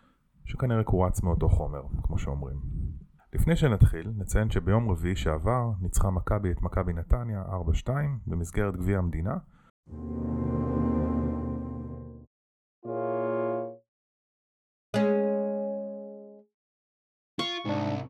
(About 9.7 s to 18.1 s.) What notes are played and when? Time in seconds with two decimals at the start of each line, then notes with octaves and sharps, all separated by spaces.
9.92 D#2 B2 D3 A#3 C4
12.86 A#2 A#3 E4 F4 G#4 C#5
14.94 G#3 C#4
17.39 F4 C#6
17.65 C2 G#2 D4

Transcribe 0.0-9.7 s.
שכנראה קורץ מאותו חומר, כמו שאומרים. לפני שנתחיל, נציין שביום רביעי שעבר ניצחה מכבי את מכבי נתניה 4-2 במסגרת גביע המדינה